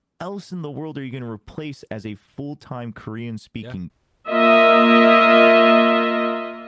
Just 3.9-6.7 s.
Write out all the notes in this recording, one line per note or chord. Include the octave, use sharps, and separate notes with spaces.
A#3 F4 D#5 E5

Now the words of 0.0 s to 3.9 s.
else in the world are you going to replace as a full time Korean speaking